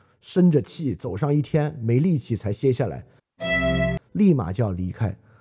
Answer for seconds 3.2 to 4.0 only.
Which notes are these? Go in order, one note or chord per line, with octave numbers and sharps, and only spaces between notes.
C2 C3 F3 E5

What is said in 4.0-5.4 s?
立马就要离开，